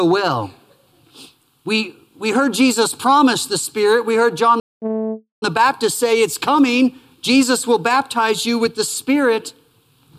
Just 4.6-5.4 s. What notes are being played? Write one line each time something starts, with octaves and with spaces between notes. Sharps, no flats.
A3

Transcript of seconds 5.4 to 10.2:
the Baptist say it's coming. Jesus will baptize you with the Spirit.